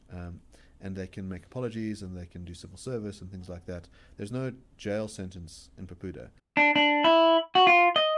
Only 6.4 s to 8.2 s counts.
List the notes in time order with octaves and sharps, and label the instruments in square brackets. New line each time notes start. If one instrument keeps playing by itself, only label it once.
[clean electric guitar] D4
D4
E4
F#4
F4
D#5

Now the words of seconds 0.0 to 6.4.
Um, and they can make apologies and they can do civil service and things like that. There's no jail sentence in PEPUDA.